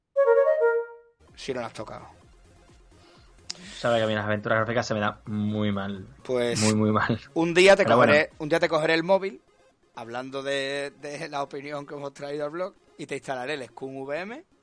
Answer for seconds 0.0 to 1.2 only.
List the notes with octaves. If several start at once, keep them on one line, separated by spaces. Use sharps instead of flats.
C#5
A#4
C#5
D#5
A#4